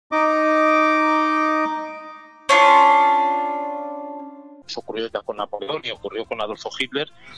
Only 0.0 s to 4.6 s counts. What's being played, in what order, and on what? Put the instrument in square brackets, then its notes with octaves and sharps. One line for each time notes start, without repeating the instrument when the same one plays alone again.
[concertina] D#4 D#5 D6
[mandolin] C#4 D4 F4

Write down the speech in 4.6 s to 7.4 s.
Eso ocurrió ya con Napoleón y ocurrió con Adolfo Hitler.